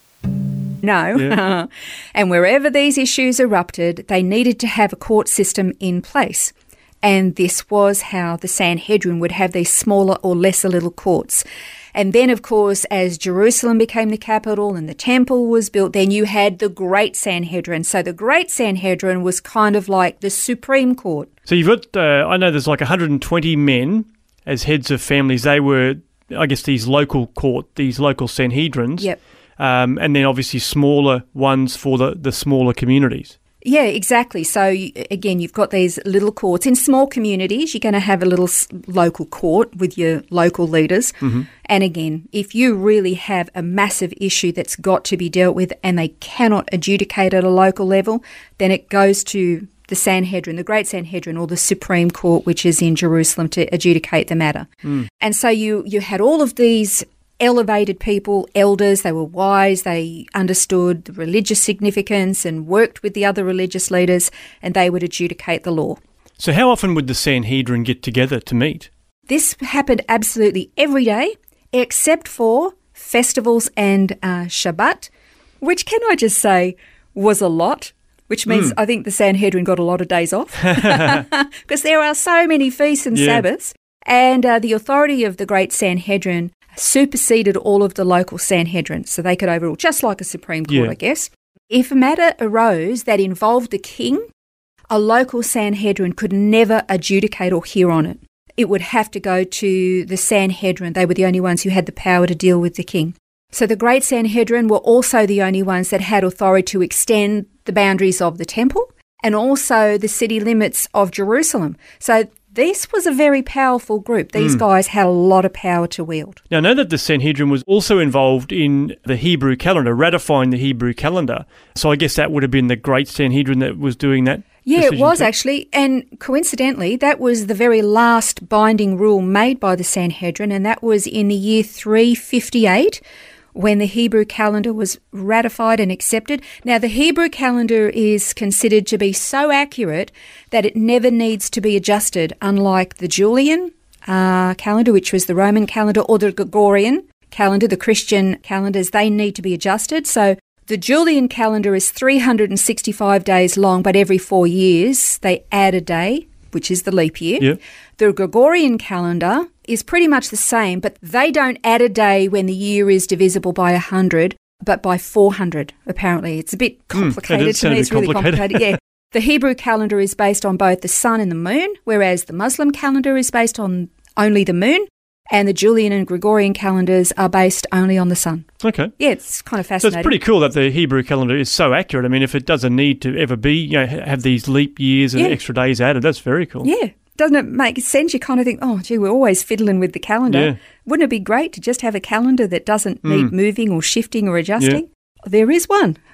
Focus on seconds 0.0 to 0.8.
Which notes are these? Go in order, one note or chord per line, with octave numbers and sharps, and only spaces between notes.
C#3 G3